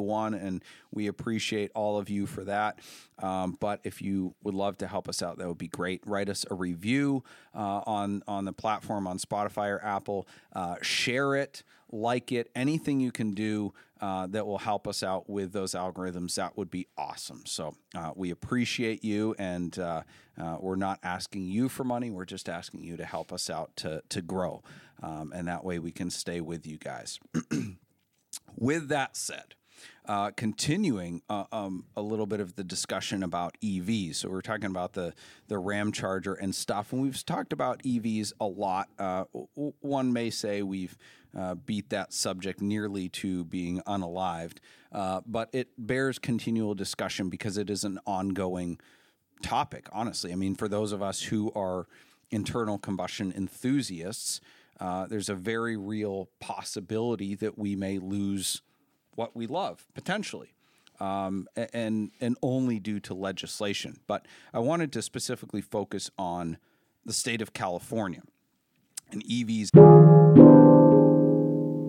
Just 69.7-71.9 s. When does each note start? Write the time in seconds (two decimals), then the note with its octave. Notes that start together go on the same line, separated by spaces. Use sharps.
69.74 D#3 F3 G3 F4 G#4 D5
70.36 B3 D4 E4 G4 B4 C5
70.92 G#4